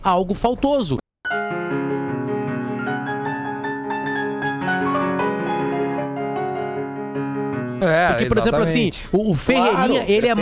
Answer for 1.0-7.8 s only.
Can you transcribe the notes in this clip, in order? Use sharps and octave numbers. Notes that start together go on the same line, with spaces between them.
F#6
G#3 F5 F6
F3
C#3
C#3
B2
G#3
B2
G#3
F6
C#3 F#5 F#6
G#3 G#5 G#6
C#3 A5 A6
G#3 G#5 G#6
C#3 A5 A6
G#3
A5 A6
C#3 A6
G#5 G#6
G#3
C#3 G#5 G#6
F#3
F#5 F#6
C#3 C#6
D5 D6
F#3
G#3 B4 B5
F3
G#4 G#5
C#3
F5
C#3
C#3 D5
G#3 F5
C#3 F#4 F#5
G#3 F5
C#3
G#3
C#3
G#3
B2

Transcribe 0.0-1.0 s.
algo faltoso.